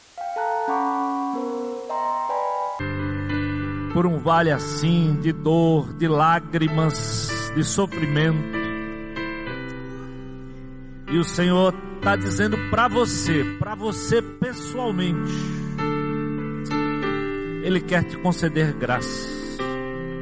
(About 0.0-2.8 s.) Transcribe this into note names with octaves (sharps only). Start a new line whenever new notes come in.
F5 G5
A4 A5 A#5 F#6
C#4 F#5 B5 C#6 D6
B3 A#4 C5
D#5 E5 G5 A#5 C6
B4 D5 G5 G#5 B5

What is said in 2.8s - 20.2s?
por um vale assim de dor, de lágrimas, de sofrimento. E o Senhor está dizendo para você, para você pessoalmente, Ele quer te conceder graça.